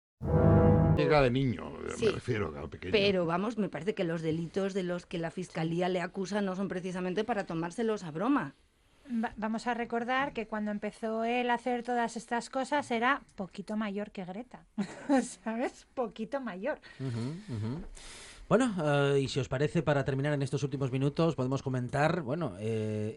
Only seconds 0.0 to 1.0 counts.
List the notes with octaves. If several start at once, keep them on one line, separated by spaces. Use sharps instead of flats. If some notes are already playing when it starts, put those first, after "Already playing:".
G1 D#2 G#2 D#3 E3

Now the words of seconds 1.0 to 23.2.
y llega de niño, Sí. me refiero al pequeño. Pero vamos, me parece que los delitos de los que la fiscalía le acusa no son precisamente para tomárselos a broma. Va- vamos a recordar que cuando empezó él a hacer todas estas cosas era poquito mayor que Greta ¿sabes? poquito mayor. Bueno, eh, y si os parece, para terminar en estos últimos minutos, podemos comentar, bueno, eh,